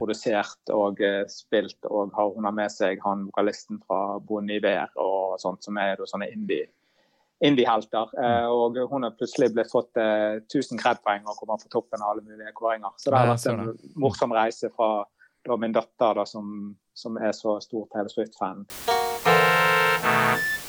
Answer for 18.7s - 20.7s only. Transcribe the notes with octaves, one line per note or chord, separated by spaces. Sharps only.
A#3 F#4
A#2 D3 E3 A4 A#4 C5
B2 D#3 A3
A6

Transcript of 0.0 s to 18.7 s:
produsert og eh, spilt, og har, hun har med seg han vokalisten fra Bon Iver og sånt, som er sånne indie indie-helter. Eh, og hun har plutselig blitt fått eh, 1000 kredpoeng og kommer på toppen av alle mulige kåringer. Så det har vært en morsom reise fra da, min datter da, som, som er så stor Taylor Swift-fan.